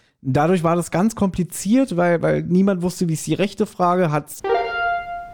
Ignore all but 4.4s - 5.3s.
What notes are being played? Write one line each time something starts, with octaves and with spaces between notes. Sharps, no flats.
G4
A#4
F5